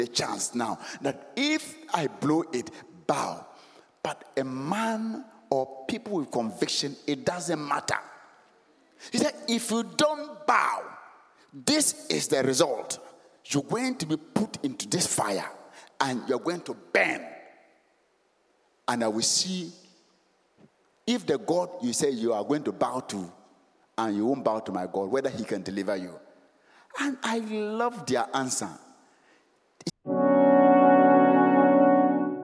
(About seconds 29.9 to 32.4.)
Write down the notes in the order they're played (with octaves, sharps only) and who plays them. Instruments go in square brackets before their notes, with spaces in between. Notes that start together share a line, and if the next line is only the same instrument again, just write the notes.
[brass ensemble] B2 D3 F#3 C#4 D4 F#4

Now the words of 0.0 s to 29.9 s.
the chance now that if I blow it, bow. But a man or people with conviction, it doesn't matter. He said, if you don't bow, this is the result. You're going to be put into this fire and you're going to burn. And I will see if the God you say you are going to bow to and you won't bow to my God, whether he can deliver you. And I love their answer. He